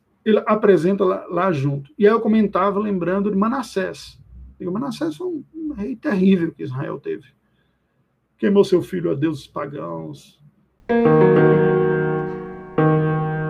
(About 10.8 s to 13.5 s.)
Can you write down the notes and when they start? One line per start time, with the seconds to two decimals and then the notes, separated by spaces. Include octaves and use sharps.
10.89 A#3
11.05 D#3
11.21 F#3
11.36 D#3
11.53 F#3
12.78 D#3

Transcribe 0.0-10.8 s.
ele apresenta lá, lá, junto. E aí eu comentava lembrando de Manassés. E o Manassés foi um, um, rei terrível que Israel teve. Queimou seu filho a deuses pagãos,